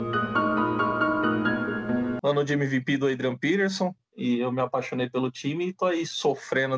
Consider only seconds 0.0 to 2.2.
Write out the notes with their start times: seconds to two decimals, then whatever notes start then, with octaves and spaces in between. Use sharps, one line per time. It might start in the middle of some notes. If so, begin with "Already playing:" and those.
Already playing: A#2 G#3 D#6
0.13 G#3 D#6 F#6
0.35 D#4 C#6 F6
0.57 A#2 B5 D#6
0.79 G#3 C#6 F6
1.01 D#4 C#6 F6
1.23 A#2 D#6 F#6
1.45 B2 F6 G#6
1.67 G#3
1.89 B2